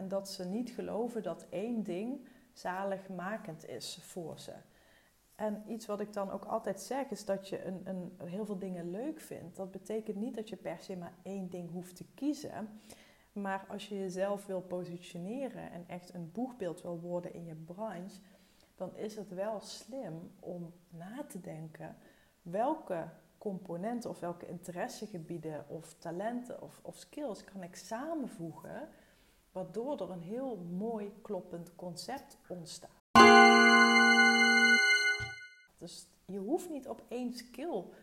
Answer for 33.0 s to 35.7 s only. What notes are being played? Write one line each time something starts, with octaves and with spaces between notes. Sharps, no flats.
A#3 F4 G4 G#4 G5 C6 F#6 C7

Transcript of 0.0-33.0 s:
En dat ze niet geloven dat één ding zaligmakend is voor ze. En iets wat ik dan ook altijd zeg is dat je een, een, heel veel dingen leuk vindt. Dat betekent niet dat je per se maar één ding hoeft te kiezen. Maar als je jezelf wil positioneren en echt een boegbeeld wil worden in je branche, dan is het wel slim om na te denken welke componenten of welke interessegebieden of talenten of, of skills kan ik samenvoegen, waardoor er een heel mooi kloppend concept ontstaat.